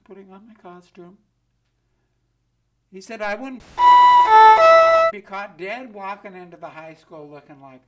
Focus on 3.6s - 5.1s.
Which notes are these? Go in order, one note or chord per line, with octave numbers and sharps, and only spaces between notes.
B5
A4
E5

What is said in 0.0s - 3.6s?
putting on my costume. He said, I wouldn't